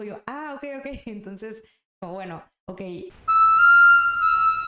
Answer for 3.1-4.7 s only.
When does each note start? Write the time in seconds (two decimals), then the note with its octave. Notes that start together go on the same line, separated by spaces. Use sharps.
3.28 E6
3.59 F6
4.21 E6